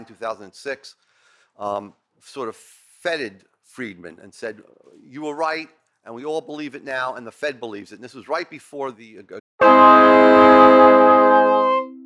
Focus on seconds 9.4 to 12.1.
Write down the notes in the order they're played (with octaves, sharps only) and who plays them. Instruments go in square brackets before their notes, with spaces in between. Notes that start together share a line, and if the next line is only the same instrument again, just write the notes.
[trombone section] G#3 G#4 [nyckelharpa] C4 E4 [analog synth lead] C5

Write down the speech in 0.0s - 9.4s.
2006, um, sort of feted Friedman and said, You were right, and we all believe it now, and the Fed believes it. And this was right before the uh,